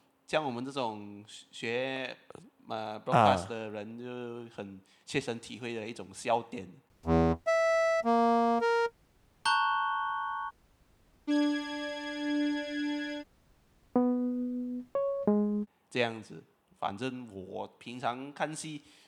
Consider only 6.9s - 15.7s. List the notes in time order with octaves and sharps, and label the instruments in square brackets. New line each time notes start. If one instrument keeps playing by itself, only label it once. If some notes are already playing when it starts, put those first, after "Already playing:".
[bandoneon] E2
E5
A#3
A#4
[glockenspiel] A5 A#5 C#6 F#6 G6 G7
[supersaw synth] D4 G#6
[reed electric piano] B3
C#5
G#3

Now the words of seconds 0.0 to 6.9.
像我们这种学 呃 broadcast 的人，就很切身体会的一种笑点